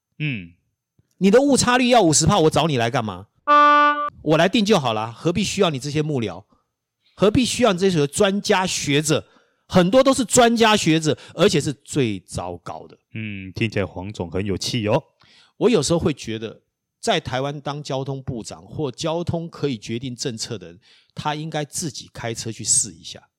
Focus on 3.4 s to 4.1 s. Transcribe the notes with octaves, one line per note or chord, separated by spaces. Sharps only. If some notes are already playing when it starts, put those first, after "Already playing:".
D4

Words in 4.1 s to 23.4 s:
我来定就好了，何必需要你这些幕僚？何必需要你这些专家学者？很多都是专家学者，而且是最糟糕的。嗯，听起来黄总很有气哦。我有时候会觉得，在台湾当交通部长或交通可以决定政策的人，他应该自己开车去试一下。